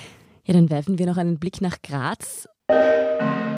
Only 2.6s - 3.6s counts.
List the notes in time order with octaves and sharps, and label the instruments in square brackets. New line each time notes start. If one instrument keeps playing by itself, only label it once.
[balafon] C4 G4 A#4 [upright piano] D#5
[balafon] D3 F3 A3 C4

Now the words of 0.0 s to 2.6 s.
Ja, dann werfen wir noch einen Blick nach Graz.